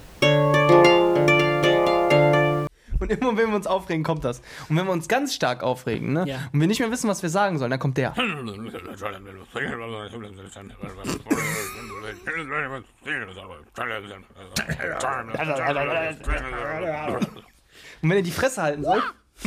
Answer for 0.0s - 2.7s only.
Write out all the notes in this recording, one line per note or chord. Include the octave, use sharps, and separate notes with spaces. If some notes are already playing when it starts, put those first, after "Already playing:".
D3 C#5
D5
F3 G#3
F5
D3
D5
F5
F3 G#3 D5
F5
D3 F5
D5